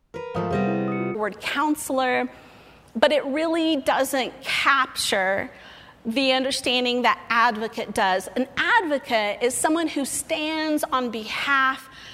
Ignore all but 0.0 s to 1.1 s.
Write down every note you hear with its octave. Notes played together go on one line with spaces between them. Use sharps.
A#4 B4
G#2 F3 A3 A#4 F5 D#6
C3 G3 B3 G#4 C5 A#6
E4
D#6 C#7
F4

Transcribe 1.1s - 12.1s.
word counselor but it really doesn't capture the understanding that advocate does. An advocate is someone who stands on behalf,